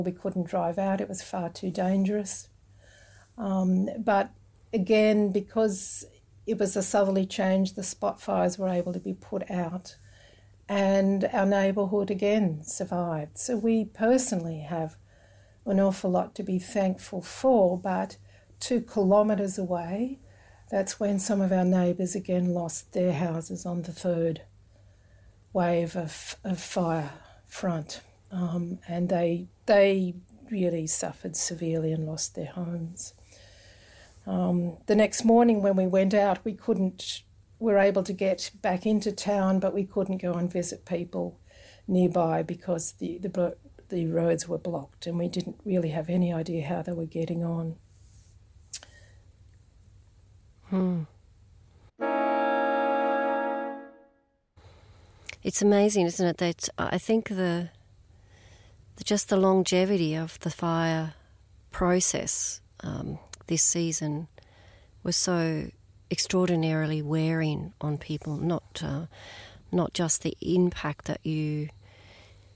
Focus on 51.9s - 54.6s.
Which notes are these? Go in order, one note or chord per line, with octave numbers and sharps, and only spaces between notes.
A#3 C#4 D#4 E4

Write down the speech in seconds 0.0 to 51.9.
We couldn't drive out. It was far too dangerous. Um, but again, because it was a southerly change, the spot fires were able to be put out, and our neighbourhood again survived. So we personally have an awful lot to be thankful for, but two kilometres away, that's when some of our neighbours again lost their houses on the third wave of, of fire front. Um, and they, they really suffered severely and lost their homes. Um, the next morning, when we went out, we couldn't. We were able to get back into town, but we couldn't go and visit people nearby because the, the the roads were blocked, and we didn't really have any idea how they were getting on. Hmm.